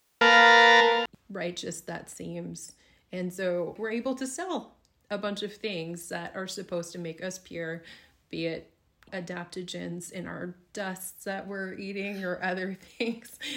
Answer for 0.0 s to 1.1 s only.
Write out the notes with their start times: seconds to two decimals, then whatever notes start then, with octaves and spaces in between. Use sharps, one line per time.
0.21 A#3 A#4 B4 F5 A5